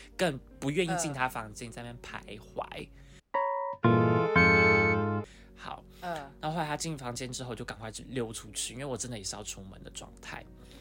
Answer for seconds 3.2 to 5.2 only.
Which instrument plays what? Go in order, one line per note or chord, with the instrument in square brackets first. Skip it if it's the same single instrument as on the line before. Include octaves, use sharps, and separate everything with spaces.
[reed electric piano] C#5 A#5 B5
[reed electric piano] G2 A#2 [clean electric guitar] E3 F4 [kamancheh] G#3 A4
[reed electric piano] F2 G6 [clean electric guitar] G#2 F4 [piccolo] C#7